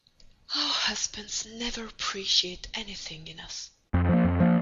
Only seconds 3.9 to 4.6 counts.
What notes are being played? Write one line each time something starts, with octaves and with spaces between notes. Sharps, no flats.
F2
F3 A#3
F2
F3 A#3